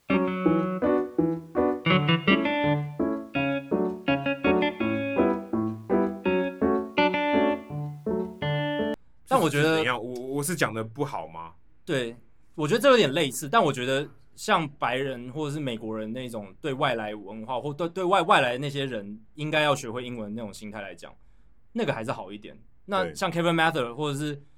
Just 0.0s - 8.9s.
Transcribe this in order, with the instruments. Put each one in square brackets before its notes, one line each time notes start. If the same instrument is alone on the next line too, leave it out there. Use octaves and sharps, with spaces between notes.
[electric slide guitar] G3 [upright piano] C#4
[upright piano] F#3
[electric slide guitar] F#3
[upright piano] E3
B3 D4 F#4
E3
B3 D4 F#4
[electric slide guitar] E3
[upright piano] D3 [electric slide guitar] F#3
[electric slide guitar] E3
[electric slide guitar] G3 [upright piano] A3 C#4 E4
[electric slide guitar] D4
[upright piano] D3
A3 C#4 E4
[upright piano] C#3 [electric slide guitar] C#4
[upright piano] F#3 A3 D4 F#4
[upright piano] C#3 [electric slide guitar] C#4
[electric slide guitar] C#4
[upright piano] F#3 A3 D4 F#4 [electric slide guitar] C#4
[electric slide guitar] D4
[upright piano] A2 [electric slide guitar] C#4
[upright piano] G3 B3 E4
A2
G3 B3 E4
[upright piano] F#3 [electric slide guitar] C#4
[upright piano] A3 C#4 F#4
[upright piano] F#3 [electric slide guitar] D4
[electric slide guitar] D4
[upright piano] A3 C#4 F#4
D3
F#3 A3
[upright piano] D3 [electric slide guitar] D4
[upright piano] A3